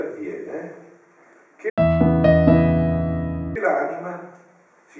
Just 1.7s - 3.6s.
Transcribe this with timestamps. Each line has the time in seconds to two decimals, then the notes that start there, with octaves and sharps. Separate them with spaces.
1.78 E2 E5
2.01 C#3 E3 B3 E4
2.24 E2 D#5
2.47 C#3 E3 B3 E4 E5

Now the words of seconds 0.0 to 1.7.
avviene che